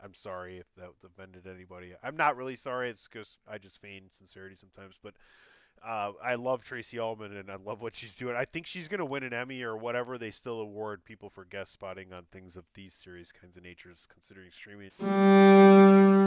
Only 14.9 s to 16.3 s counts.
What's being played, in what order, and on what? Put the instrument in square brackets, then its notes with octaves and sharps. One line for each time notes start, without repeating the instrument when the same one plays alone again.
[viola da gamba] G3